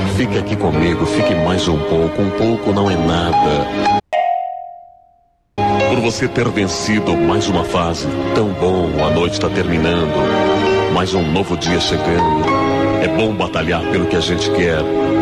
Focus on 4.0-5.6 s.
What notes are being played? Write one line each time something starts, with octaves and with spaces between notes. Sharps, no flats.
D#5 F5 F#5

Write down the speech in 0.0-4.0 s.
Fique aqui comigo, fique mais um pouco. Um pouco não é nada.